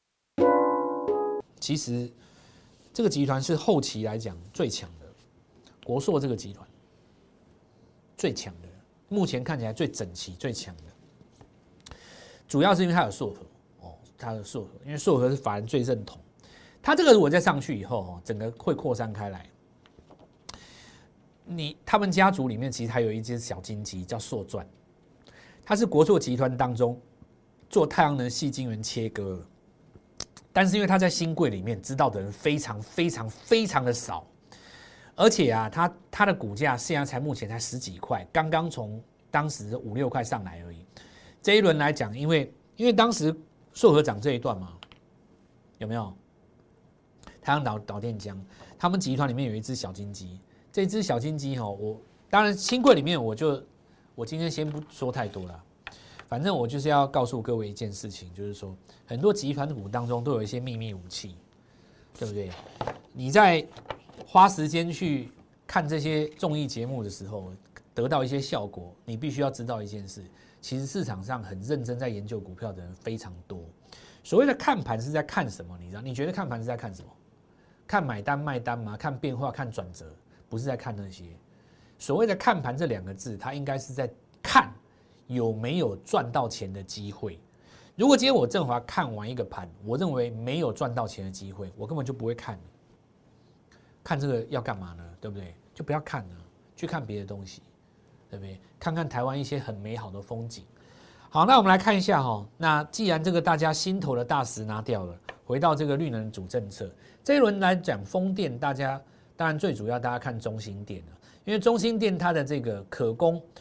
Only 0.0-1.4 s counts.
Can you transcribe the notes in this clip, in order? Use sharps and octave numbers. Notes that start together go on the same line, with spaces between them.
C#4 D4 F4 B4
G#4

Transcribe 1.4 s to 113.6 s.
其实这个集团是后期来讲最强的，国硕这个集团最强的，目前看起来最整齐、最强的。主要是因为它有硕和哦，它的硕和，因为硕和是法人最认同。它这个如果再上去以后，哦，整个会扩散开来。你他们家族里面其实还有一只小金鸡叫硕钻，它是国硕集团当中做太阳能细晶圆切割，但是因为它在新贵里面知道的人非常非常非常的少，而且啊，它它的股价现在才目前才十几块，刚刚从当时五六块上来而已。这一轮来讲，因为因为当时硕和涨这一段嘛，有没有？太阳导导电浆，他们集团里面有一只小金鸡。这只小金鸡哈，我当然新贵里面，我就我今天先不说太多了，反正我就是要告诉各位一件事情，就是说很多集团股当中都有一些秘密武器，对不对？你在花时间去看这些综艺节目的时候，得到一些效果，你必须要知道一件事，其实市场上很认真在研究股票的人非常多。所谓的看盘是在看什么？你知道？你觉得看盘是在看什么？看买单卖单吗？看变化？看转折？不是在看那些所谓的看盘这两个字，它应该是在看有没有赚到钱的机会。如果今天我振华看完一个盘，我认为没有赚到钱的机会，我根本就不会看。看这个要干嘛呢？对不对？就不要看了，去看别的东西，对不对？看看台湾一些很美好的风景。好，那我们来看一下哈。那既然这个大家心头的大石拿掉了，回到这个绿能主政策这一轮来讲，风电大家当然最主要大家看中心电了，因为中心电它的这个可供